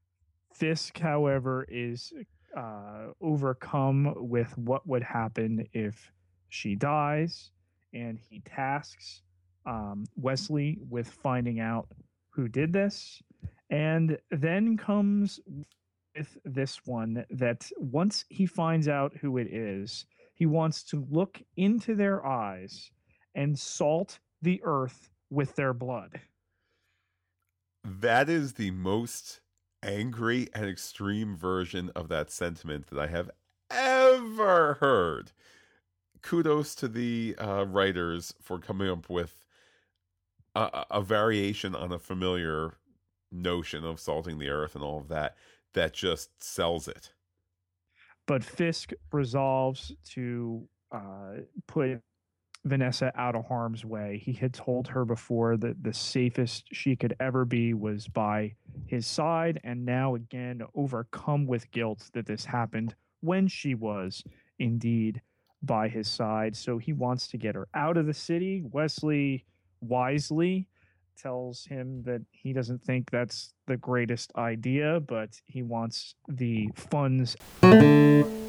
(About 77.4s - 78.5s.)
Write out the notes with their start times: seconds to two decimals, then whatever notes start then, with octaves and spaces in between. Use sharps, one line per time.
77.63 F#3
77.71 A3
77.80 D3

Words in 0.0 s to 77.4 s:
Fisk, however, is uh, overcome with what would happen if she dies, and he tasks um, Wesley with finding out who did this. And then comes with this one that once he finds out who it is, he wants to look into their eyes and salt the earth with their blood. That is the most angry and extreme version of that sentiment that I have ever heard. Kudos to the uh, writers for coming up with a, a variation on a familiar notion of salting the earth and all of that that just sells it. But Fisk resolves to uh, put Vanessa out of harm's way. He had told her before that the safest she could ever be was by his side, and now again, overcome with guilt that this happened when she was indeed by his side. So he wants to get her out of the city. Wesley wisely tells him that he doesn't think that's the greatest idea, but he wants the funds